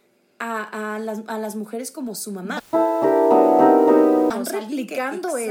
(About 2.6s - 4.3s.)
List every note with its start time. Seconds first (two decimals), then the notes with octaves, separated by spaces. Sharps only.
2.73 E4 A4 C5
3.02 D4 G4 A#4
3.30 F#3 B3 D4
3.59 C4 D#4 G4 A#4
3.87 F#3 B3 D#4 G4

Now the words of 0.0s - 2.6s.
a, a las, a las mujeres como su mamá.